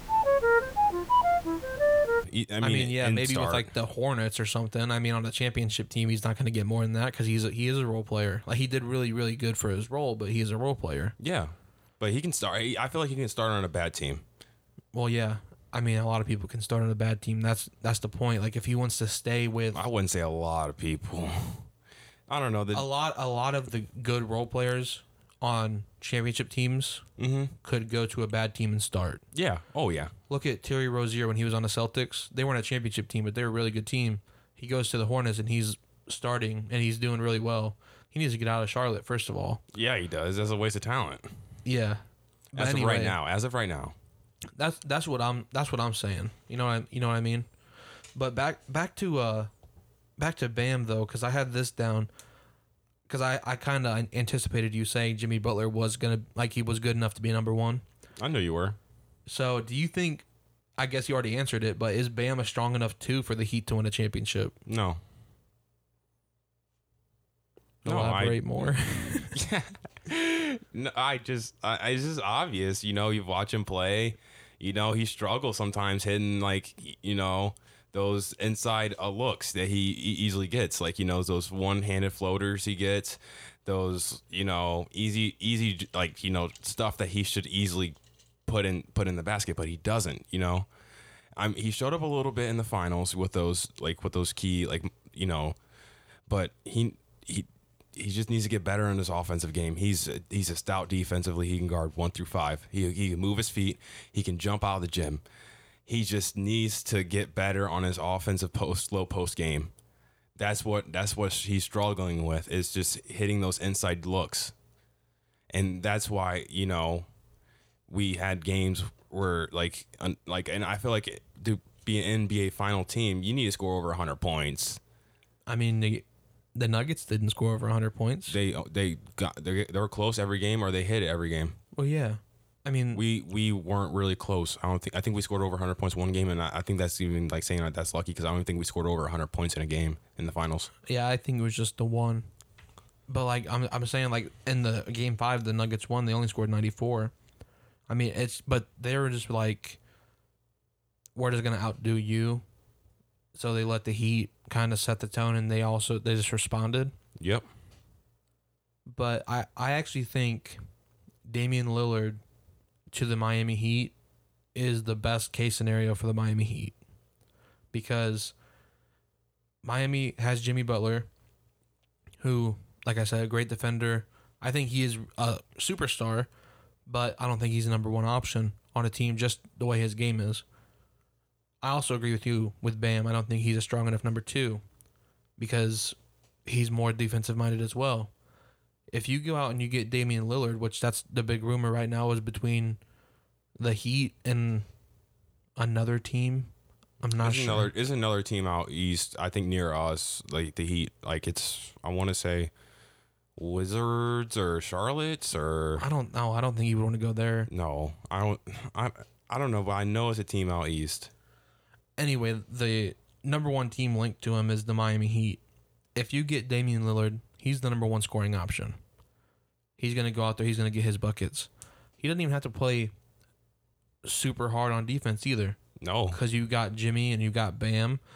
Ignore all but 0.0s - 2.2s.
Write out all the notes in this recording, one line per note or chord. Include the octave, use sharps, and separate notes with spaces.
A5
C#5
A#4
C5
G#5
F4
B5
F5
E4
C5
D5
A#4